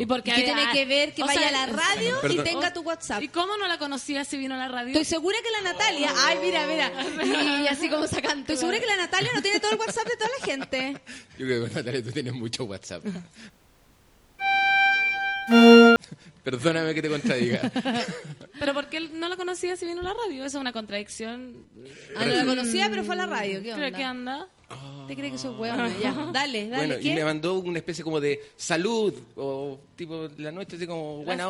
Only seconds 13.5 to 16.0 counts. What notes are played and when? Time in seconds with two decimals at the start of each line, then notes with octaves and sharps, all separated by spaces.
14.41 G5
15.49 A#3 A#4 F5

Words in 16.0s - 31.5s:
Perdóname que te contradiga. Pero ¿por qué él no la conocía si vino a la radio? Esa es una contradicción. Ah, no la conocía, pero fue a la radio, ¿qué onda? anda. ¿Te crees que Ya, dale, dale, bueno, ¿qué? y me mandó una especie como de salud, o tipo la noche así como buena